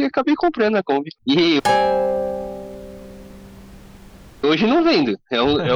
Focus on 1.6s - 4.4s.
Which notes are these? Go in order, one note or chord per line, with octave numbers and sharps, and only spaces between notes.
G3 C4 G#5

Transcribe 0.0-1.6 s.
acabei comprando a Kombi. E